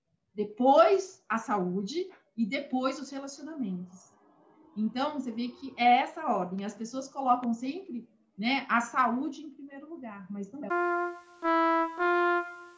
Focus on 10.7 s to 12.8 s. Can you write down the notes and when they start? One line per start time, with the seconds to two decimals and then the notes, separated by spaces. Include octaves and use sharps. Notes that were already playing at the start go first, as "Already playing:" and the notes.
Already playing: F4
11.44 E4
11.99 F4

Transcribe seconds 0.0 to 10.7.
Depois a saúde e depois os relacionamentos. Então, você vê que é essa ordem. As pessoas colocam sempre né, a saúde em primeiro lugar, mas não é.